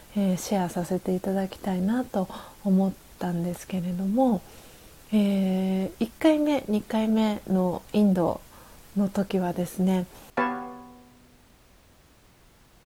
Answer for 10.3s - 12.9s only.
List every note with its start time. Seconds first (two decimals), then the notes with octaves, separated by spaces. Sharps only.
10.37 B3 G4 B4 C#5 F5 A5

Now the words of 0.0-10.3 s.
えー、シェアさせていただきたいなと思ったんですけれども。えー、1回目2回目のインド の時はですね